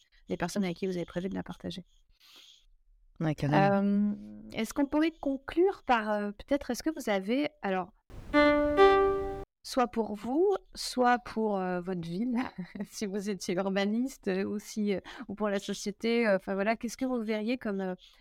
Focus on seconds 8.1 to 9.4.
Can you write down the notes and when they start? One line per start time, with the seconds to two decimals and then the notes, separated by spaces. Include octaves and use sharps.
8.34 D4
8.78 G4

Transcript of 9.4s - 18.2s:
soit pour vous, soit pour votre ville, si vous étiez urbaniste ou, ou pour la société. Enfin voilà, qu'est-ce que vous verriez comme